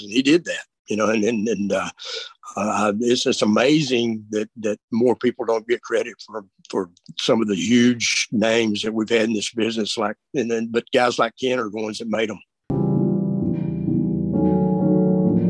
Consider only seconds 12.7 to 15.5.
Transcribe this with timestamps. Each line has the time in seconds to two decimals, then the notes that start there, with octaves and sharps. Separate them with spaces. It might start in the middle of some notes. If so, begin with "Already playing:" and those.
Already playing: C#3 E3 G3 C4 F4
12.96 C#3 E3 G3 C4 F4
13.41 E2 C#3 E3 G3
13.87 E2 C#3 E3 G3
14.33 D#3 F#3 A3 C#4
14.79 D#3 F#3 A3 C#4
15.24 A2 F3 A#3 D4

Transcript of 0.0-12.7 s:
And he did that, you know, and, and, and uh, uh, it's just amazing that, that more people don't get credit for, for some of the huge names that we've had in this business. Like, and then, but guys like Ken are the ones that made them.